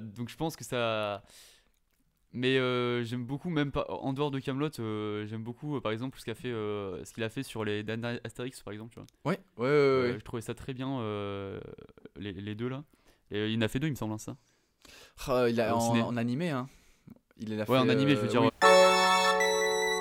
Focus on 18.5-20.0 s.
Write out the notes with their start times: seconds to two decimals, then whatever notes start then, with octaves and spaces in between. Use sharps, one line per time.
18.62 F#3 A4 C#6 E6 A6
19.40 B6